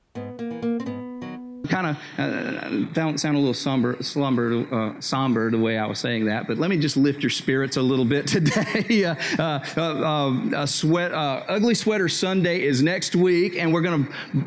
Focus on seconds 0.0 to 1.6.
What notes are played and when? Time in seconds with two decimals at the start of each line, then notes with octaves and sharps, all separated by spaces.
0.15 G#2 B3
0.39 A#3
0.51 E3
0.62 A#3
0.80 C4
0.86 G#2 B3
1.21 D#3 F#3